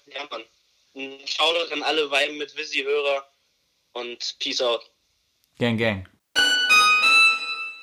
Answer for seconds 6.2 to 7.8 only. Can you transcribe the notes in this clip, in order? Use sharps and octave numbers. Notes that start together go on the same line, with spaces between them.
F#6
D#6
E6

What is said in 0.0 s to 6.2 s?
ja, Mann. Ein Shoutout an alle Weiben mit Visi-Hörer und Peace out. Gang, gang.